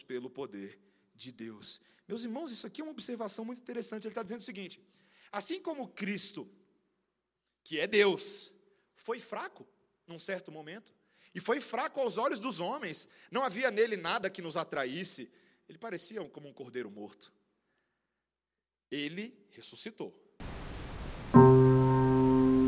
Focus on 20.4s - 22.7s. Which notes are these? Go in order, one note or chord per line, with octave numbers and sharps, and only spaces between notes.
C3 C4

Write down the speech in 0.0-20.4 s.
pelo poder de Deus. Meus irmãos, isso aqui é uma observação muito interessante. Ele está dizendo o seguinte: assim como Cristo, que é Deus, foi fraco num certo momento, e foi fraco aos olhos dos homens, não havia nele nada que nos atraísse, ele parecia como um cordeiro morto. Ele ressuscitou.